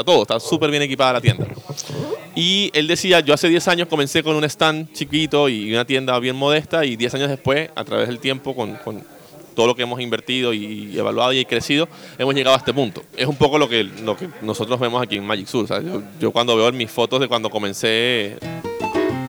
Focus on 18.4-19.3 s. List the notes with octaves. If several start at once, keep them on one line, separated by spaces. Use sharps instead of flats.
B2 E3
A#4
A4 E5 A5
D#4 E4 F#4 G#4 A#4 C#5
C3 C4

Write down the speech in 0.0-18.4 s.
todo, está súper bien equipada la tienda. Y él decía, yo hace 10 años comencé con un stand chiquito y una tienda bien modesta y 10 años después, a través del tiempo, con, con todo lo que hemos invertido y, evaluado y crecido, hemos llegado a este punto. Es un poco lo que, lo que nosotros vemos aquí en Magic Sur. Yo, yo cuando veo en mis fotos de cuando comencé